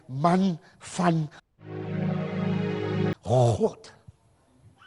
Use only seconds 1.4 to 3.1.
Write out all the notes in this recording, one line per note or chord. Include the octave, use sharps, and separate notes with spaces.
G#2 D#3 F#3
G#4
F#4